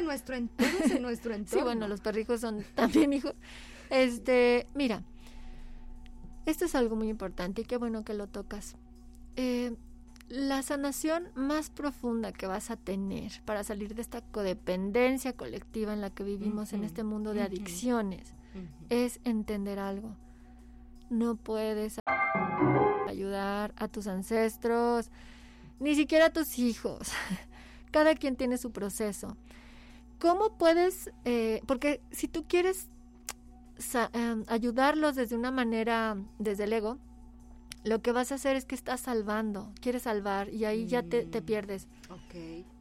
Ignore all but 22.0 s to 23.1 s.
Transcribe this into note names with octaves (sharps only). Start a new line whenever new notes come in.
E5 G5 D6 E6 G6 C7
G#1 F#3 G#5 C#6
C2 C#4 D#4 F#4 B5 C7
G4 G#4 B4 G5 G#5 C6